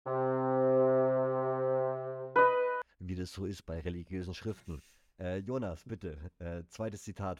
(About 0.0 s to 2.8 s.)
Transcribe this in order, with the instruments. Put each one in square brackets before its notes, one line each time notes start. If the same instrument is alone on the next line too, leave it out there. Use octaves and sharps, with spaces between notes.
[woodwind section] C3
[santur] B4 D#5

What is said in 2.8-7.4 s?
wie das so ist bei religiösen Schriften. Äh, Jonas, bitte, äh, zweites Zitat